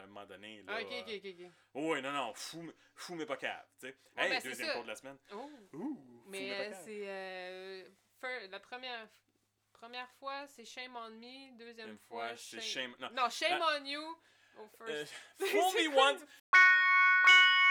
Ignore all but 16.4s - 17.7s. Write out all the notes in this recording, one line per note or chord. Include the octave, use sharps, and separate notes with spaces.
C#6 F#6 A#6 C#7
C#6 F#6 C#7 F#7